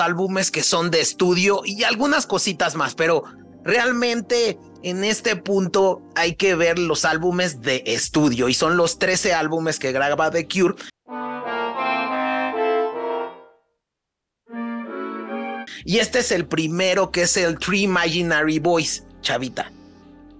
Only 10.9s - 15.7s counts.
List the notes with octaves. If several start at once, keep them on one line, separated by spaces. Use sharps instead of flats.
D3 B3
A2 F3 G3 A#3
E3 F3 A3 A#3 C4
G#2 C4
C4 E4 F4 A4
F2 C3 E4 A#4
A#3 D5
A3 C#4 E4 F#4 A#4
A#3 G#4 C#5 G5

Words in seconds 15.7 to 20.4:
y este es el primero que es el Three Imaginary Boys, chavita.